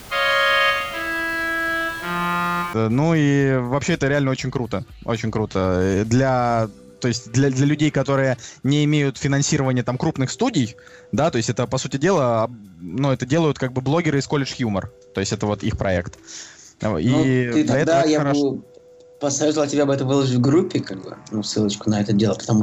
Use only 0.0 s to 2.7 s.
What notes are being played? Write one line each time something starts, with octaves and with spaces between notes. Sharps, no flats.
C#5 D#5 F5 C6
E4
F3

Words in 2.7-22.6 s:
Ну и вообще это реально очень круто. Очень круто. Для то есть для, для людей, которые не имеют финансирования там крупных студий, да, то есть это, по сути дела, ну, это делают как бы блогеры из колледж Humor, то есть это вот их проект. И ну, ты тогда я хорошо. бы посоветовал тебе об этом выложить в группе, как бы, ну, ссылочку на это дело, потому